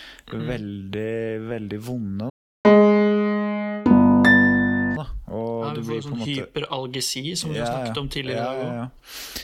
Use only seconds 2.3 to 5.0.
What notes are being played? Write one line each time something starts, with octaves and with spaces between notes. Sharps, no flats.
G#3
G1 B3
A6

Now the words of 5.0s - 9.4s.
da. Og Ja, du blir sånn måte hyperalgesi, som vi Ja, har snakket om tidligere. I dag ja, også.